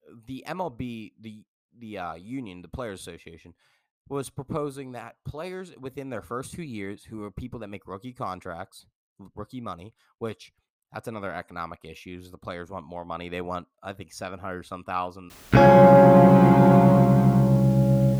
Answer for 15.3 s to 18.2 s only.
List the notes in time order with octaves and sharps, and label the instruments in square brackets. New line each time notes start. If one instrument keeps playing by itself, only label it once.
[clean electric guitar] C2 C#3 C#4 [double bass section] F3 F#3